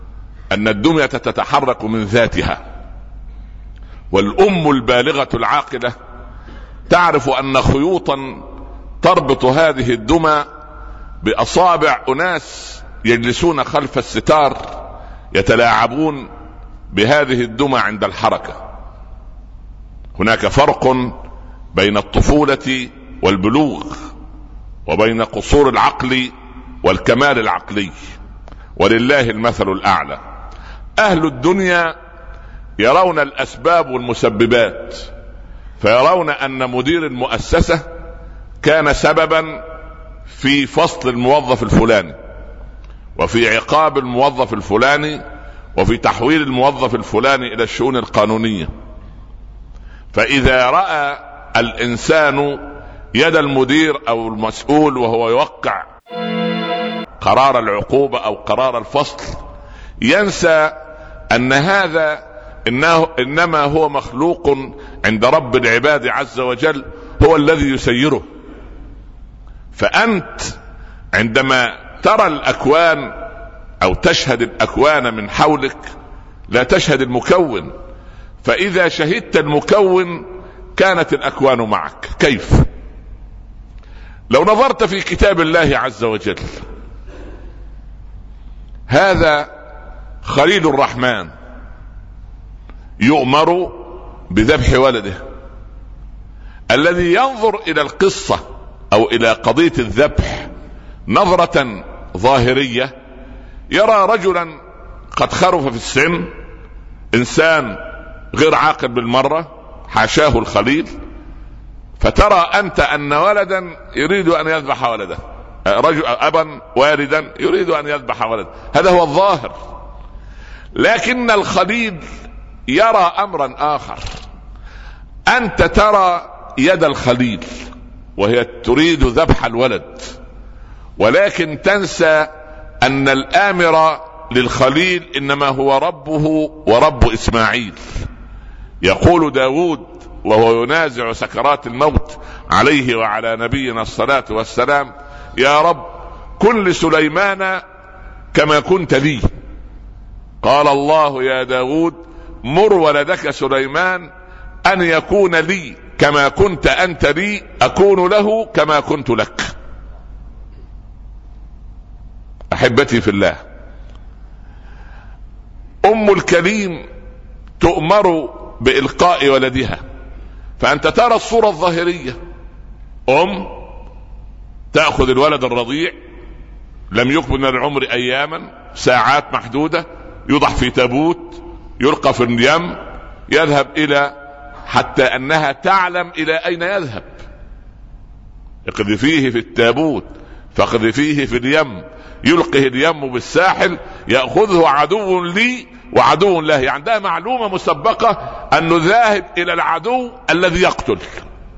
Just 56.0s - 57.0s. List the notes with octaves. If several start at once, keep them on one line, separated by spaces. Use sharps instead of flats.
F3 A3 E4 B4 F5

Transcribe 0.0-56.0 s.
أن الدمية تتحرك من ذاتها. والأم البالغة العاقلة تعرف أن خيوطا تربط هذه الدمى بأصابع أناس يجلسون خلف الستار يتلاعبون بهذه الدمى عند الحركة. هناك فرق بين الطفولة والبلوغ وبين قصور العقل والكمال العقلي. ولله المثل الأعلى. أهل الدنيا يرون الأسباب والمسببات فيرون أن مدير المؤسسة كان سببا في فصل الموظف الفلاني وفي عقاب الموظف الفلاني وفي تحويل الموظف الفلاني إلى الشؤون القانونية. فإذا رأى الإنسان يد المدير أو المسؤول وهو يوقع